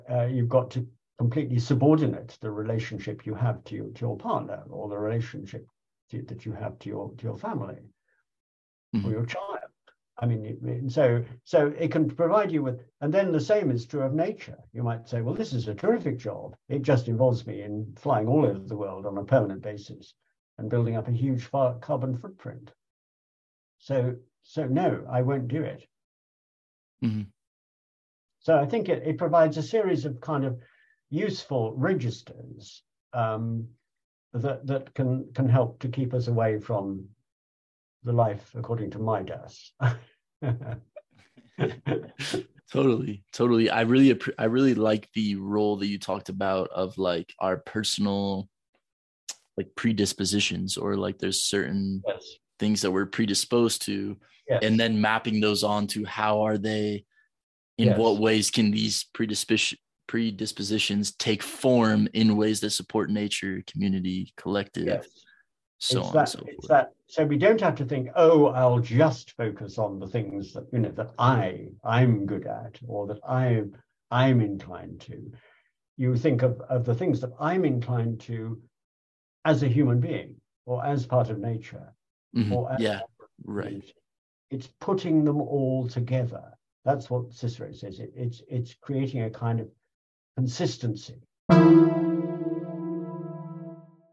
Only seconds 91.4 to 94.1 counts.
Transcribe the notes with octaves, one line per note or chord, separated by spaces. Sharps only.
D#3 F3 E4